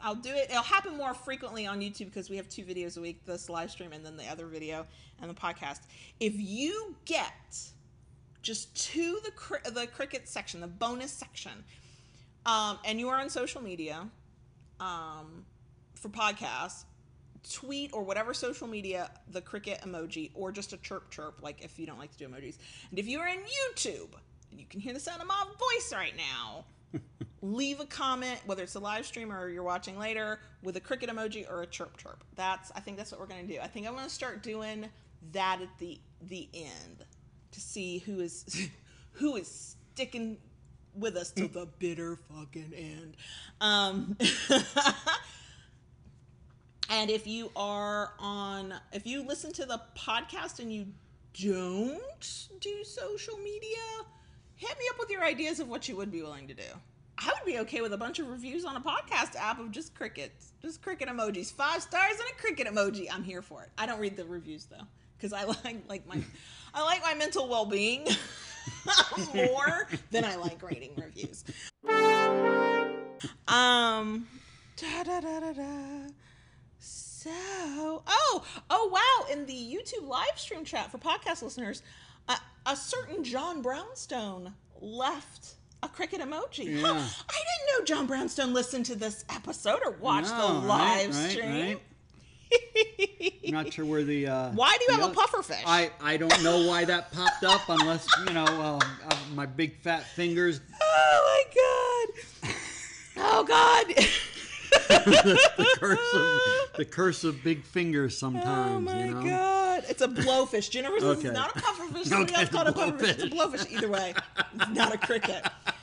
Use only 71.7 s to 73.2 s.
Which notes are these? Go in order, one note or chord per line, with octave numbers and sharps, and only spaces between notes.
D3 G3 C4 A4
A#4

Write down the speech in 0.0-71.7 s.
I'll do it. It'll happen more frequently on YouTube because we have two videos a week: this live stream and then the other video and the podcast. If you get just to the cri- the cricket section, the bonus section, um, and you are on social media, um, for podcasts, tweet or whatever social media the cricket emoji or just a chirp chirp, like if you don't like to do emojis. And if you're in YouTube and you can hear the sound of my voice right now, leave a comment, whether it's a live stream or you're watching later, with a cricket emoji or a chirp chirp. That's I think that's what we're gonna do. I think I'm gonna start doing that at the the end to see who is who is sticking with us till the bitter fucking end. Um, and if you are on, if you listen to the podcast and you don't do social media, hit me up with your ideas of what you would be willing to do. I would be okay with a bunch of reviews on a podcast app of just crickets, just cricket emojis, five stars and a cricket emoji. I'm here for it. I don't read the reviews though, because I like like my, I like my mental well being more than I like rating reviews.